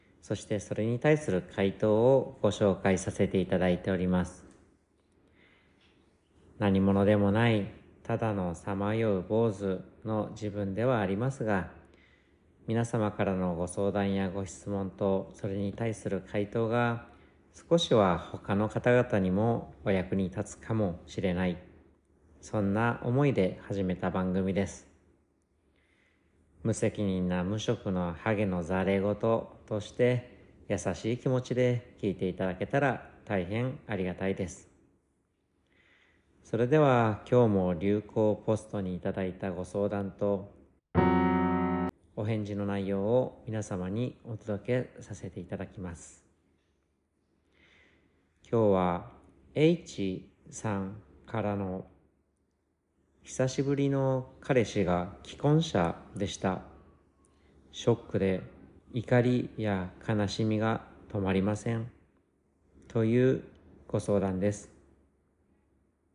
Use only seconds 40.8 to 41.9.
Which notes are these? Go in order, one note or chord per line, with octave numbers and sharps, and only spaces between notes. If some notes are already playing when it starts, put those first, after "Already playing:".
F2 F#3